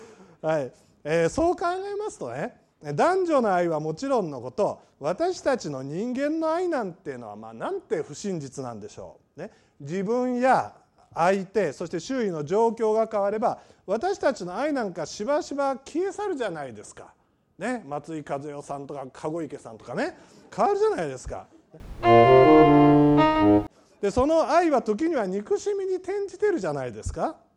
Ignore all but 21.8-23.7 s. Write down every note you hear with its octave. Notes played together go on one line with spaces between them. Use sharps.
A#2 F4
C3
D#3
D3
D#4
G#2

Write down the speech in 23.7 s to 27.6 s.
でその愛は時には憎しみに転じてるじゃないですか。